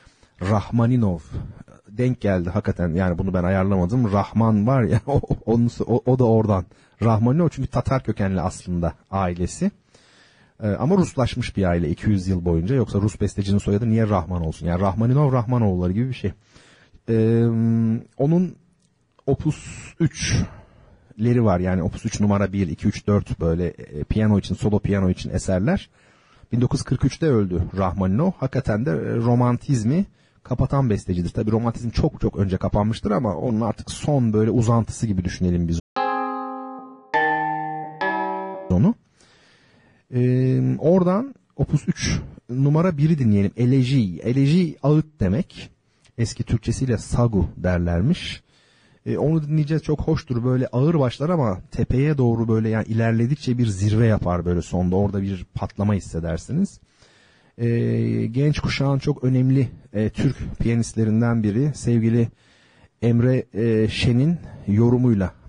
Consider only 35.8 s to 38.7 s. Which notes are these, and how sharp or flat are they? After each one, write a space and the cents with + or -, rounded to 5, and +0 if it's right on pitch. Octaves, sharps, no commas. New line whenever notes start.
C4 +0 G#4 +0
D#3 +0 A5 +0
G3 -45 E4 -35 G#5 +45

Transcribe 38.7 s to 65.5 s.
onu. Ee, oradan Opus 3 numara 1'i dinleyelim. Eleji. Eleji ağıt demek. Eski Türkçesiyle sagu derlermiş. Ee, onu dinleyeceğiz çok hoştur böyle ağır başlar ama tepeye doğru böyle yani ilerledikçe bir zirve yapar böyle sonda orada bir patlama hissedersiniz. Ee, genç kuşağın çok önemli e, Türk piyanistlerinden biri sevgili Emre e, Şen'in yorumuyla